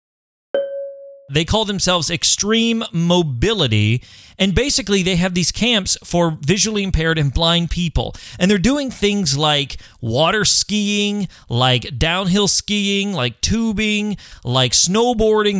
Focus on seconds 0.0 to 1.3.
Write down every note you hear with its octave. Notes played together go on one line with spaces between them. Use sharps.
C#5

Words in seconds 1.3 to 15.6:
They call themselves Extreme Mobility. And basically, they have these camps for visually impaired and blind people. And they're doing things like water skiing, like downhill skiing, like tubing, like snowboarding.